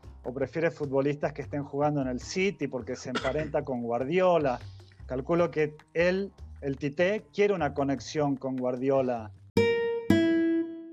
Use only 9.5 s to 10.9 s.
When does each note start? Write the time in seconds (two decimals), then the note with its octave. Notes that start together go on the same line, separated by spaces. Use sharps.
9.57 A#4
10.10 E4